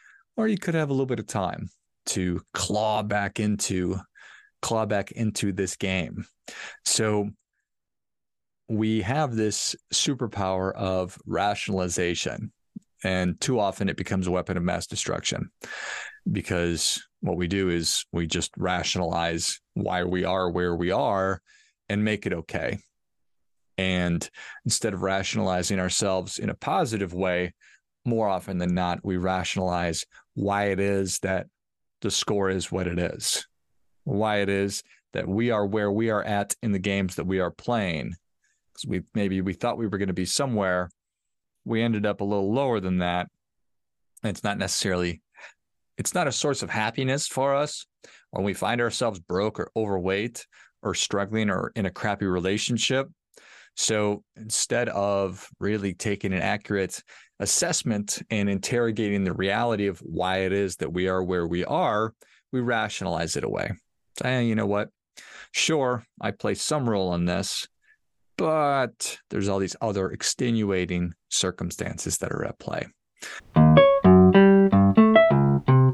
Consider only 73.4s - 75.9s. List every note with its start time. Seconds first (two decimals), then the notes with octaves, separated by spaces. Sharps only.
73.56 D#2
73.77 C#5
74.04 F#2
74.35 G3
74.72 G2
74.97 A3
75.16 E5
75.31 C#2
75.68 C3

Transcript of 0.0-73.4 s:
or you could have a little bit of time to claw back into claw back into this game. So we have this superpower of rationalization. And too often it becomes a weapon of mass destruction because what we do is we just rationalize why we are where we are and make it okay. And instead of rationalizing ourselves in a positive way, more often than not, we rationalize why it is that the score is what it is, why it is that we are where we are at in the games that we are playing. Because we maybe we thought we were going to be somewhere, we ended up a little lower than that. it's not necessarily, it's not a source of happiness for us when we find ourselves broke or overweight or struggling or in a crappy relationship so instead of really taking an accurate assessment and interrogating the reality of why it is that we are where we are, we rationalize it away. Say, you know what? Sure, I play some role in this, but there's all these other extenuating circumstances that are at play.